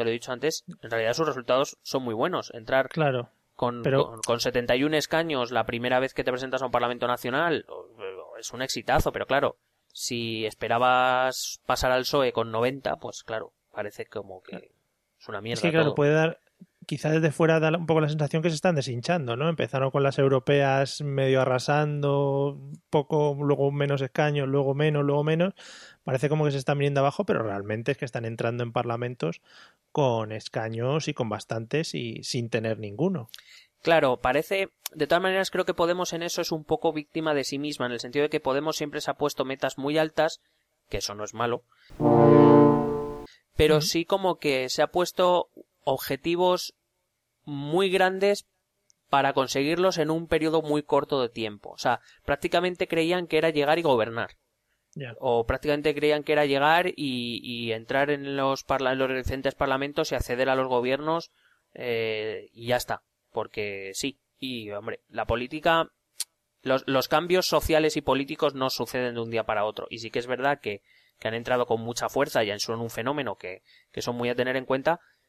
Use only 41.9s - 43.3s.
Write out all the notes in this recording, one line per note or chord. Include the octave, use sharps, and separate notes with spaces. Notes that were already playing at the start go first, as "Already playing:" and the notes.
A#2 D3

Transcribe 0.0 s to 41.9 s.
lo he dicho antes, en realidad sus resultados son muy buenos. Entrar Claro. Con, Pero- con, con 71 escaños la primera vez que te presentas a un Parlamento Nacional es un exitazo, pero claro, si esperabas pasar al PSOE con 90, pues claro, parece como que es una mierda. Es que claro, todo. puede dar, quizá desde fuera da un poco la sensación que se están deshinchando, ¿no? Empezaron con las europeas medio arrasando, poco, luego menos escaños, luego menos, luego menos. Parece como que se están viniendo abajo, pero realmente es que están entrando en parlamentos con escaños y con bastantes y sin tener ninguno. Claro, parece. De todas maneras, creo que Podemos en eso es un poco víctima de sí misma, en el sentido de que Podemos siempre se ha puesto metas muy altas, que eso no es malo,